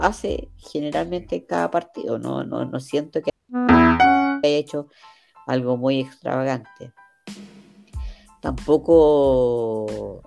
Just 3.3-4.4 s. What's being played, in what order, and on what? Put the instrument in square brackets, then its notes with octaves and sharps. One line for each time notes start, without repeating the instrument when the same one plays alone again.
[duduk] B3
[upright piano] E2 [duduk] E4
[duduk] C#4 [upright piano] F#5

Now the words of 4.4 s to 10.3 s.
haya hecho algo muy extravagante tampoco